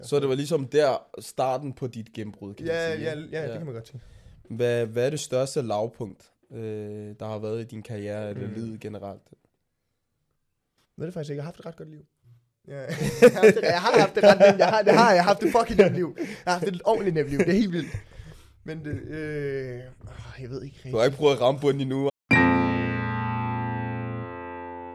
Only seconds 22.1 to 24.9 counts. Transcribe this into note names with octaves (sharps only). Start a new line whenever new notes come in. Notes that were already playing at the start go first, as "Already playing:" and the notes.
F2 A#2 G#3 C4 A#6 D7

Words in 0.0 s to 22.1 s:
Så det var ligesom der starten på dit gennembrud, kan ja, sige. ja, ikke? ja, det kan man godt sige. Hvad, hvad er det største lavpunkt, øh, der har været i din karriere, eller Mm. livet generelt? Ved det faktisk ikke, jeg har haft et ret godt liv. Ja, jeg, har haft det, jeg har haft det ret nemt. Jeg har, det har jeg. Har haft et fucking nemt liv. Jeg har haft et ordentligt nemt liv. Det er helt vildt. Men det, øh, åh, jeg ved ikke Du har ikke prøvet at ramme bunden endnu,